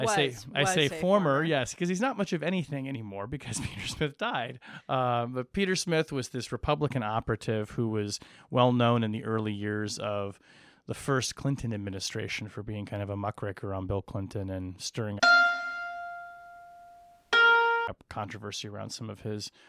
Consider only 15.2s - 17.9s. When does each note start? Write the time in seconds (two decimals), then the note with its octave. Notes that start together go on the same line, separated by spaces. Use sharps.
15.23 F5
17.33 A#4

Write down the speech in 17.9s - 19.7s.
up controversy around some of his